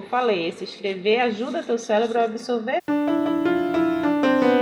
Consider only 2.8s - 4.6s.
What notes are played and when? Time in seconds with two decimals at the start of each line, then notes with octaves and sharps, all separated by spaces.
2.88 D4
3.07 E4
3.26 E4
3.45 F4
3.74 E4
4.03 D4
4.23 C4
4.42 B3